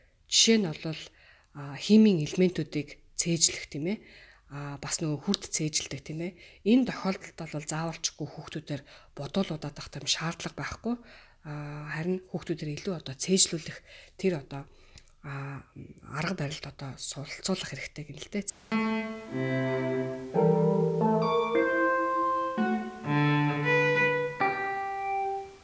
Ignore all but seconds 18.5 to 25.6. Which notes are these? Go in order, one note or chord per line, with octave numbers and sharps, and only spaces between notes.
A3
C3 E4
E3 G3 A4 A#4
A3
A#4 C#6 D6
E4 C5
A3 F#4
D3
B4
G4